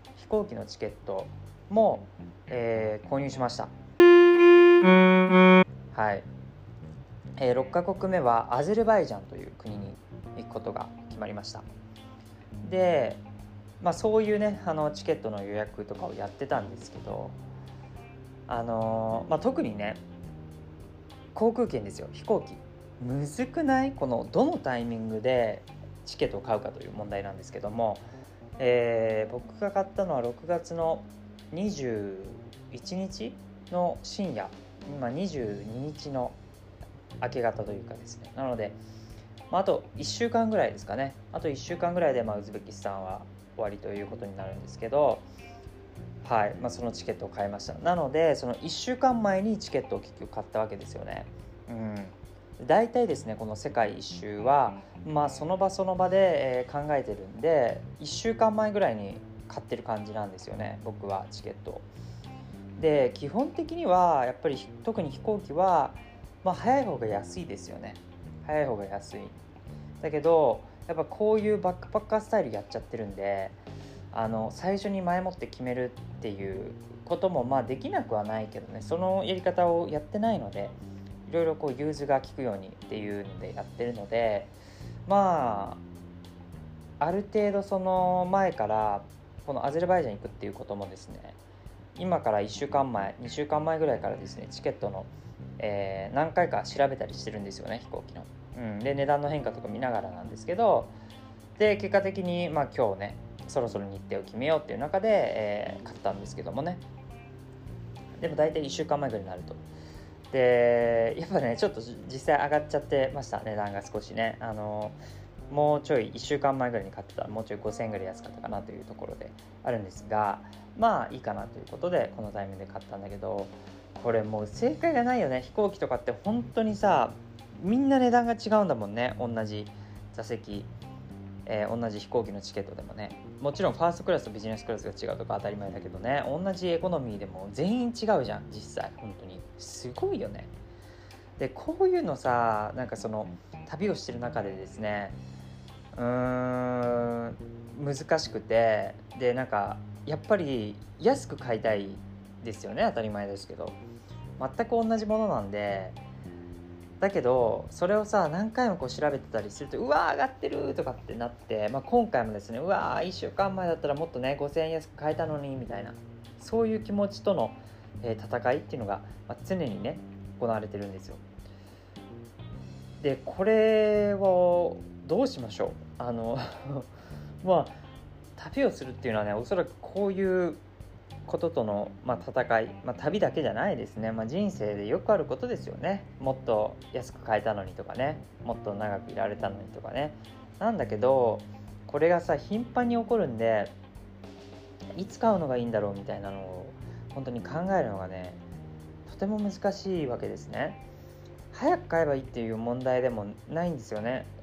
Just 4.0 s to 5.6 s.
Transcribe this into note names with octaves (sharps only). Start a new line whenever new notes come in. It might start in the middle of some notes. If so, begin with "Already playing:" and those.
Already playing: F4
F4
F#3
F#3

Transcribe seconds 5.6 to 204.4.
はい。えー、6カ国目はアゼルバイジャンという国に 行くことが決まりました。で、まあ、そういうねあのチケットの予約とかをやってたんですけどあの、まあ、特にね航空券ですよ。飛行機。むずくない？このどのタイミングでチケットを買うかという問題なんですけども、えー、僕が買ったのは6月の 21日の深夜。今22日の 明け方というかですね。なので、まあ、あと1週間ぐらいですかね。あと1週間ぐらいで、まあ、ウズベキスタンは 終わりということになるんですけど。はい。まあ、そのチケットを買いました。なのでその1週間前にチケットを結局買ったわけですよね。うん。大体ですねこの世界一周は、まあ、その場その場で、え、考えてるんで1週間前ぐらいに 買ってる感じなんですよね僕はチケットで基本的にはやっぱり特に飛行機は、まあ、早い方が安いですよね。早い方が安い。だけどやっぱこういうバックパッカースタイルやっちゃってるんであの最初に前もって決めるっていうこともまあできなくはないけどねそのやり方をやってないのでいろいろこう融通が利くようにっていうのでやってるのでまあある程度その前からこのアゼルバイジャン行くっていうこともですね 今から1週間前2週間前ぐらいからですねチケットの、えー、何回か調べたりしてるんですよね飛行機の。うん、で値段の変化とか見ながらなんですけどで結果的に、まあ、今日ねそろそろ日程を決めようっていう中で、えー、買ったんですけどもね。でも大体1週間前ぐらいになると。でやっぱねちょっと実際上がっちゃってました値段が少しね。あの もうちょい1週間前ぐらいに買ってたらもうちょい5000円ぐらい安かったかなというところで あるんですがまあいいかなということでこのタイミングで買ったんだけどこれもう正解がないよね。飛行機とかって本当にさみんな値段が違うんだもんね。同じ座席。えー、同じ飛行機のチケットでもね。もちろんファーストクラスとビジネスクラスが違うとか当たり前だけどね。同じエコノミーでも全員違うじゃん実際。本当に。すごいよね。でこういうのさなんかその旅をしてる中でですねうーん難しくて。でなんかやっぱり安く買いたいですよね当たり前ですけど。全く同じものなんで だけどそれをさ何回もこう調べてたりするとうわー上がってるとかってなって、まあ、今回もですねうわー1週間前だったらもっとね5000円安く買えたのにみたいな そういう気持ちとの、えー、戦いっていうのが、まあ、常にね行われてるんですよ。でこれをどうしましょう？あのまあ旅をするっていうのはねおそらくこういうこととの、まあ、戦い、まあ、旅だけじゃないですね、まあ、人生でよくあることですよね。もっと安く買えたのにとかね。もっと長くいられたのにとかね。なんだけどこれがさ頻繁に起こるんでいつ買うのがいいんだろうみたいなのを本当に考えるのがねとても難しいわけですね。早く買えばいいっていう問題でもないんですよね。